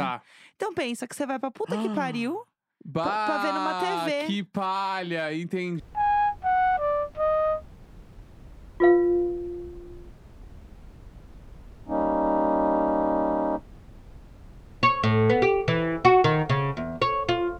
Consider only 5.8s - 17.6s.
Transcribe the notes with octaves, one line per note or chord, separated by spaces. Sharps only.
G#5
F#5
D5
D#5
F4 B4 F5
G3 A#3 C#4 D#4
C#5
A2
B3
G4
E3
F#4
D#3
C#3
E2
C#5
F4